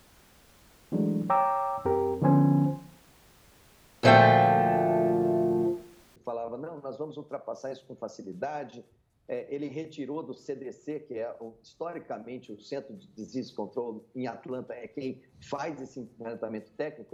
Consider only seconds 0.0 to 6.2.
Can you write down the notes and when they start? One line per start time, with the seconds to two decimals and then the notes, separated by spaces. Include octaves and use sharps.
0.92 E3 F#3 G#3 A3 D4
1.30 C#5 G5 A#5 D6 E6
1.85 F#2 C4 G4 A#4
2.22 D3 F3 B3 C#4 C5 G#5
4.03 D2 A#2 F3 A3 A4 G5